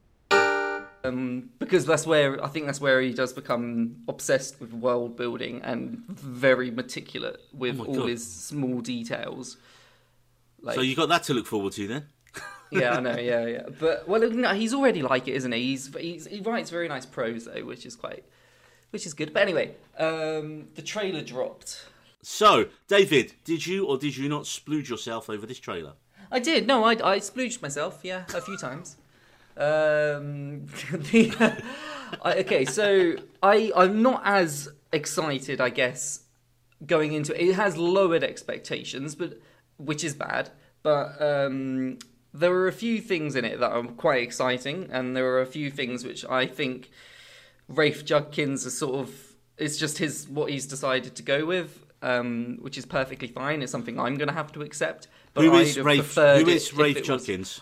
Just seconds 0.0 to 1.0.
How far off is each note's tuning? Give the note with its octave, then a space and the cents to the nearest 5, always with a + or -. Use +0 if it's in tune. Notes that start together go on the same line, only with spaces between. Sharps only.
D4 +10 G4 +25 A#4 +0